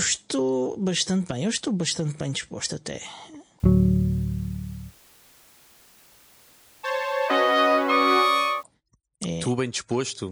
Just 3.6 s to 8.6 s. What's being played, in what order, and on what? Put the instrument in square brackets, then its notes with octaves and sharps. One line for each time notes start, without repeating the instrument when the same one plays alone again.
[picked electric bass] D1 F#3
[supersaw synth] C5 C#5 A5
[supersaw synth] C#4 F#4 B4 [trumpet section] D#5
[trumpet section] D5 C#6 D#6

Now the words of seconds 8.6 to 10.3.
É, tu bem disposto? É o